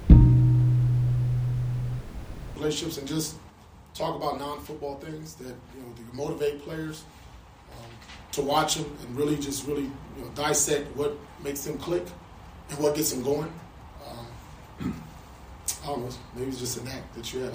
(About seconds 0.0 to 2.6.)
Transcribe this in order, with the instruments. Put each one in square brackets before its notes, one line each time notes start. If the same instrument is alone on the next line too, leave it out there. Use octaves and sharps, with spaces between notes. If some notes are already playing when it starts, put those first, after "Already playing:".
[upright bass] B2 D#4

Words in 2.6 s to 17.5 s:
relationships and just talk about non-football things that, you know, that motivate players to watch them and really just really you know, dissect what makes them click and what gets them going. Um, I don't know. Maybe it's just an act that you have.